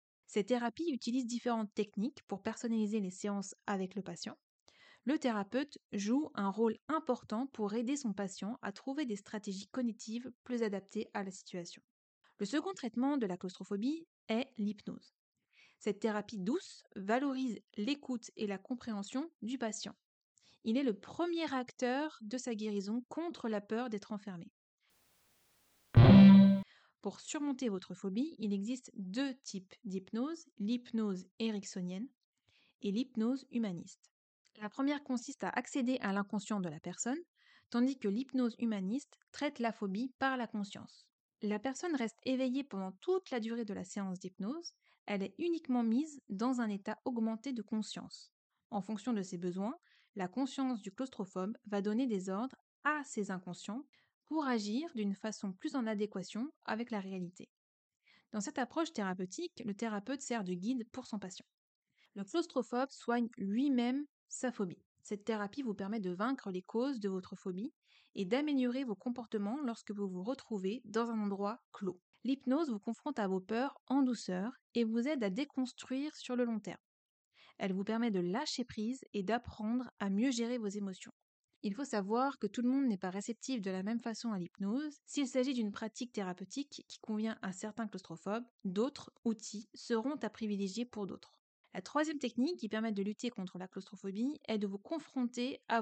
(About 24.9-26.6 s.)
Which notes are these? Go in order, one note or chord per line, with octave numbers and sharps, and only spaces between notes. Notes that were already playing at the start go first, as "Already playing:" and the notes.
A#2
C3
G3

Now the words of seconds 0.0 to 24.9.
Ces thérapies utilisent différentes techniques pour personnaliser les séances avec le patient. Le thérapeute joue un rôle important pour aider son patient à trouver des stratégies cognitives plus adaptées à la situation. Le second traitement de la claustrophobie est l'hypnose. Cette thérapie douce valorise l'écoute et la compréhension du patient. Il est le premier acteur de sa guérison contre la peur d'être enfermé.